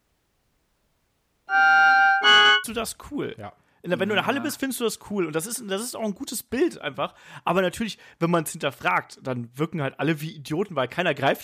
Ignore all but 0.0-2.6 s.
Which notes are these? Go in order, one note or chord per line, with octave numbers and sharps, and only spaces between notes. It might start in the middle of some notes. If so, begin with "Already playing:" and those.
G5 F6
G#4 C#6 F#6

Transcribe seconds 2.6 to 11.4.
du das cool. Ja wenn du in der Halle bist, findest du das cool. Und das ist, das ist auch ein gutes Bild einfach. Aber natürlich, wenn man es hinterfragt, dann wirken halt alle wie Idioten, weil keiner greift